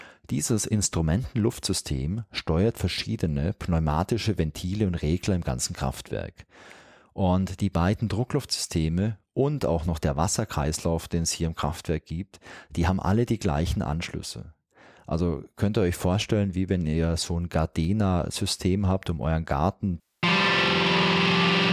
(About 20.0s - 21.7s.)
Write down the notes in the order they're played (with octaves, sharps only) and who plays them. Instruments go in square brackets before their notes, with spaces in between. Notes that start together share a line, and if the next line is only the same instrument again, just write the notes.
[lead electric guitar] F3 G3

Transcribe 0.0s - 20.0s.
Dieses Instrumentenluftsystem steuert verschiedene pneumatische Ventile und Regler im ganzen Kraftwerk. Und die beiden Druckluftsysteme und auch noch der Wasserkreislauf, den es hier im Kraftwerk gibt, die haben alle die gleichen Anschlüsse. Also könnt ihr euch vorstellen, wie wenn ihr so ein Gardena-System habt, um euren Garten